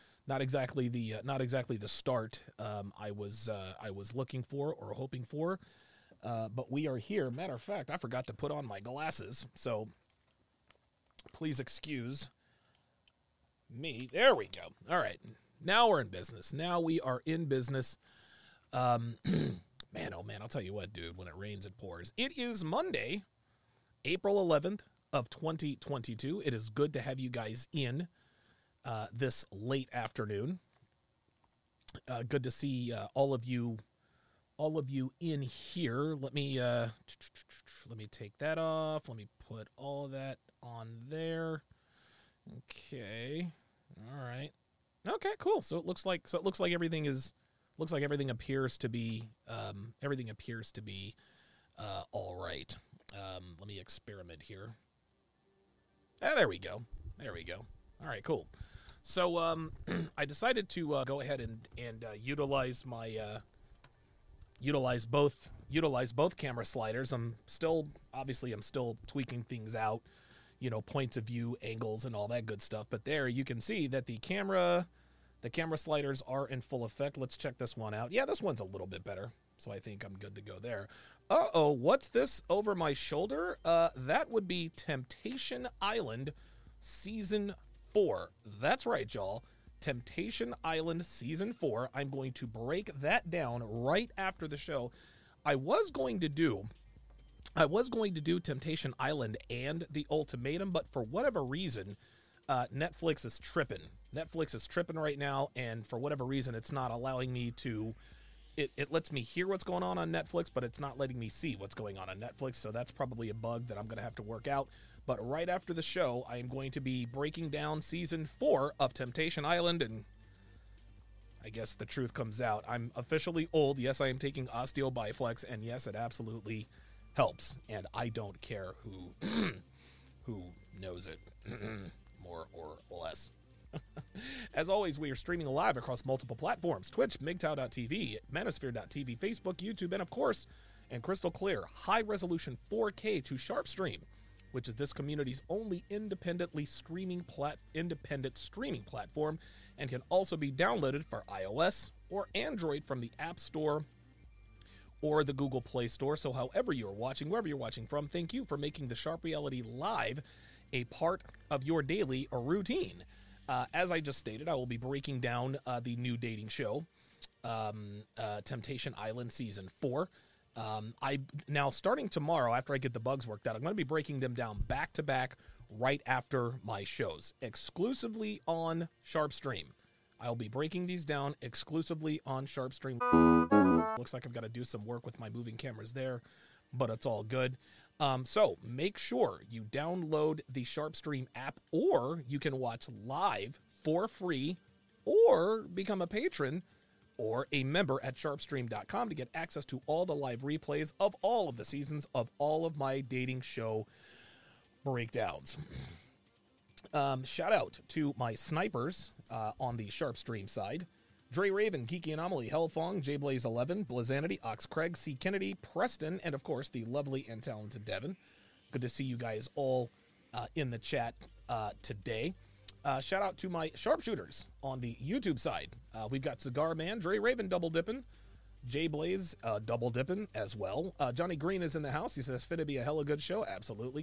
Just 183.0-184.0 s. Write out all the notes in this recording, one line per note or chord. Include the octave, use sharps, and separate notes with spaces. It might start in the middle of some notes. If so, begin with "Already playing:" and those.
Already playing: B3 B4
E2
G#2 C#4 C#5
F#2 B3 B4
E2
A3 A4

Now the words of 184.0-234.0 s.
Looks like I've got to do some work with my moving cameras there, but it's all good. Um, so make sure you download the Sharpestream app, or you can watch live for free or become a patron or a member at sharpestream.com to get access to all the live replays of all of the seasons of all of my dating show breakdowns. Um, shout out to my snipers uh, on the Sharpestream side. Dre Raven, Geeky Anomaly, Hellfong, J Blaze 11, Blazanity, Ox Craig, C Kennedy, Preston, and of course the lovely and talented Devin. Good to see you guys all uh, in the chat uh, today. Uh, shout out to my sharpshooters on the YouTube side. Uh, we've got Cigar Man, Dre Raven double dipping, Jay Blaze uh, double dipping as well. Uh, Johnny Green is in the house. He says, "Finna be a hella good show." Absolutely.